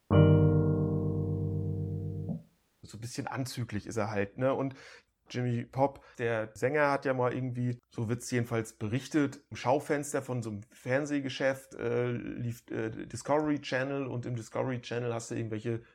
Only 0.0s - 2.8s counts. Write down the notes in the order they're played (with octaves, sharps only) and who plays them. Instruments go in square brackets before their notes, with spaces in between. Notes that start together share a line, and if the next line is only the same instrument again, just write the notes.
[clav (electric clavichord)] G1 D#3 D5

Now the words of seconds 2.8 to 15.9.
so ein bisschen anzüglich ist er halt, ne? Und Jimmy Pop, der Sänger, hat ja mal irgendwie, so wird's jedenfalls berichtet, im Schaufenster von so einem Fernsehgeschäft äh, lief äh, Discovery Channel und im Discovery Channel hast du irgendwelche